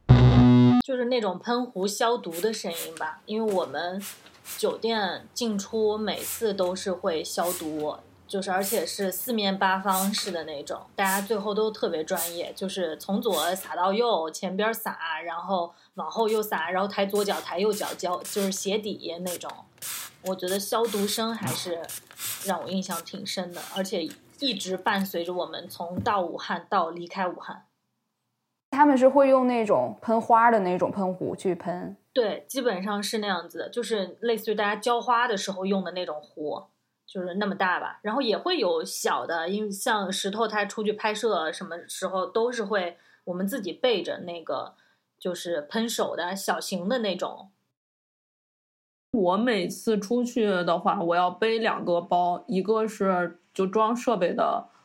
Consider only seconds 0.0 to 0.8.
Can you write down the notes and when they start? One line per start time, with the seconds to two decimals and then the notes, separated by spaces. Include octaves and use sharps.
0.09 C2 B2 B3
0.37 B2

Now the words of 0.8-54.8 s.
就是那种喷壶消毒的声音吧，因为我们酒店进出每次都是会消毒，就是而且是四面八方式的那种，大家最后都特别专业，就是从左撒到右，前边撒，然后往后又撒，然后抬左脚抬右脚，脚就是鞋底那种。我觉得消毒声还是让我印象挺深的，而且一直伴随着我们从到武汉到离开武汉。他们是会用那种喷花的那种喷壶去喷，对，基本上是那样子的，就是类似于大家浇花的时候用的那种壶，就是那么大吧。然后也会有小的，因为像石头他出去拍摄，什么时候都是会我们自己备着那个，就是喷手的小型的那种。我每次出去的话，我要背两个包，一个是就装设备的